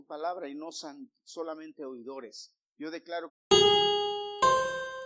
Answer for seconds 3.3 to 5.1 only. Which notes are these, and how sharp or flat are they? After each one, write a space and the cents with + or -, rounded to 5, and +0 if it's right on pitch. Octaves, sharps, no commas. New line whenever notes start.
G#4 -20
C5 +0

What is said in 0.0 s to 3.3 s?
palabra y no solamente oidores. Yo declaro